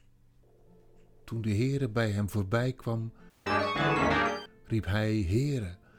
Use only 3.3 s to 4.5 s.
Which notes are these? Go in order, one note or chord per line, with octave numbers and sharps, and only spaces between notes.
G2 G#3 D4 G4 E6
C#6 D#6
G#1 D3 E3 F#4 G#4 A5
A1 E2 D#3 A#3 C#4 B6
G3 A#3 D4 G4 G#4 A#4
G6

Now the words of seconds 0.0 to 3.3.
Toen de Heere bij hem voorbij kwam,